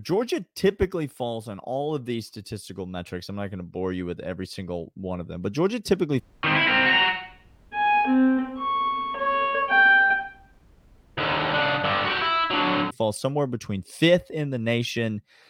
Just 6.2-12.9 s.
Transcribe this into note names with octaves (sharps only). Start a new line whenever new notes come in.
D#3 C4
E4
C4 A#4
F#4 A#5
G#5
C4
C#6
C#5
G5
D#2 D3
C#3 D4
G2 D3
F#4 G4
E4
D3 F#3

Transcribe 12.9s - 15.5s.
falls somewhere between fifth in the nation